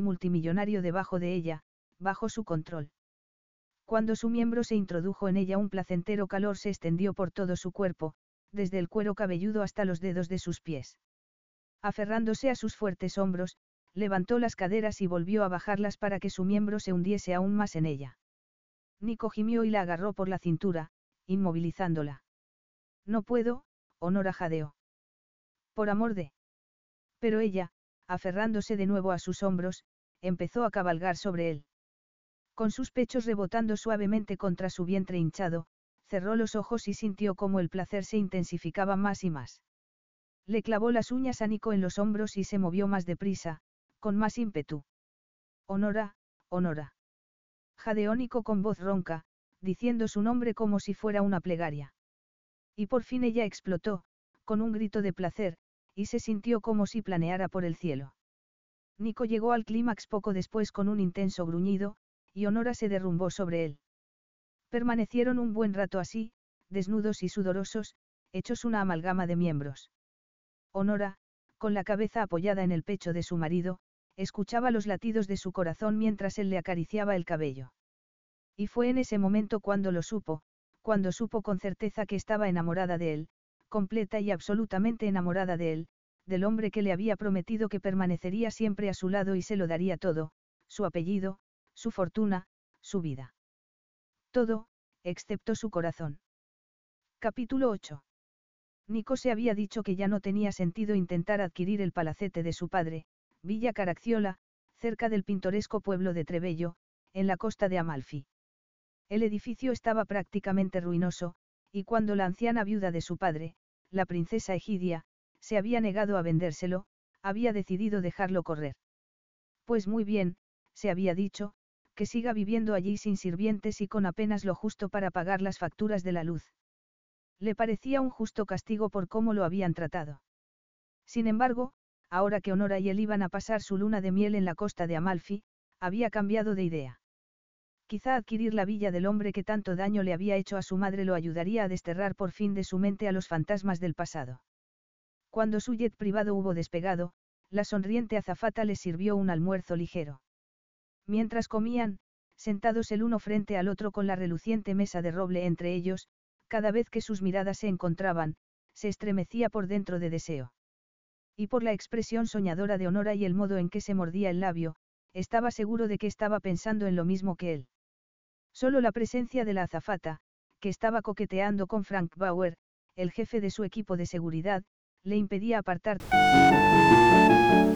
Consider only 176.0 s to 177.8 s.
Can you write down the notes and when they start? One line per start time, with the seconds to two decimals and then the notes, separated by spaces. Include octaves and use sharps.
176.12 G1 F#5
176.32 F#2 C#3 E3
176.51 G1 A5
176.71 F#2 C#3 E3
176.90 A#2
177.10 F#3 A3 D4
177.29 A#2 G#5
177.49 F#3 A3 D4